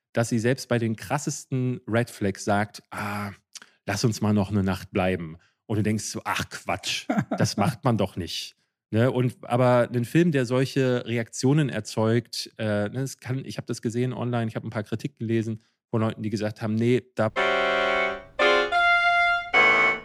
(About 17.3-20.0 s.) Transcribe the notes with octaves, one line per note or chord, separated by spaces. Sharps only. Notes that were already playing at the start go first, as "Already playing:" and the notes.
G3 C#4 F#4 G4 C5 E5
C4 F4 F#4 G#4 C5 D5
F5
D#2 E3 A3 B3 C#4 F#5